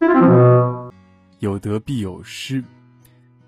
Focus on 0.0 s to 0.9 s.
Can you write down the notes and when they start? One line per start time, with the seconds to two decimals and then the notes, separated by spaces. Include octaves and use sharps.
0.02 E4
0.08 F4
0.15 C4
0.21 F3
0.28 B2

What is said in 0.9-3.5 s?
有得必有失，